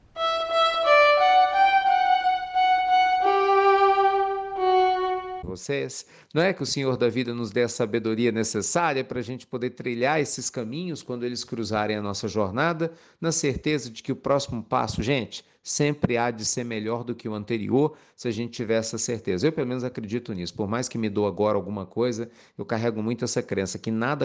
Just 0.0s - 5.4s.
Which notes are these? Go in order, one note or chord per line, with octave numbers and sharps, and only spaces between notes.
E5
E5
D5
F#5
G5
F#5
F#5
F#5
G4
F#4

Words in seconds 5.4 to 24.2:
vocês. Não é que o Senhor da vida nos dê a sabedoria necessária para a gente poder trilhar esses caminhos quando eles cruzarem a nossa jornada, na certeza de que o próximo passo, gente, sempre há de ser melhor do que o anterior, se a gente tiver essa certeza. Eu, pelo menos, acredito nisso. Por mais que me dou agora alguma coisa, eu carrego muito essa crença que nada